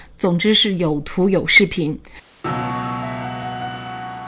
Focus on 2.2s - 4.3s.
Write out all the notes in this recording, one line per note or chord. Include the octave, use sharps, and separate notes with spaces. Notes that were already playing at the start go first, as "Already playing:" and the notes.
C#2 B2 F#3 E6
C#6
E6
E5
F#5
F#5
F#5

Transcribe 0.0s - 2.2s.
总之是有图有视频。